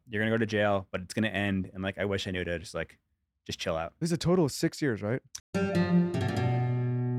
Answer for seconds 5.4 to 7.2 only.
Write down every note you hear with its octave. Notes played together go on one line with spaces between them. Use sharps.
G3
F3
C3
B2
A#2
B2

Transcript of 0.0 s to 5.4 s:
You're gonna go to jail, but it's gonna end. And like I wish I knew to just like just chill out. This is a total of six years, right?